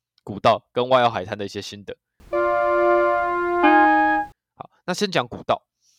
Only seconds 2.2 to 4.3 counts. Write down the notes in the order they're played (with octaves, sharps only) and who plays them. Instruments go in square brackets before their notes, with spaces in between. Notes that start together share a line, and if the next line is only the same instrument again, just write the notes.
[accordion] F4 [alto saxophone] D5
[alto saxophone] D#4 [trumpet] G#5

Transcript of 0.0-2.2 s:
古道跟外澳海滩的一些心得。